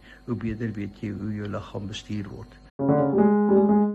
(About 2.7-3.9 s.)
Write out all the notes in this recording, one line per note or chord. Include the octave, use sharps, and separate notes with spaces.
C#3
D3
C#3
G3
G#3
G3
G#3
G#3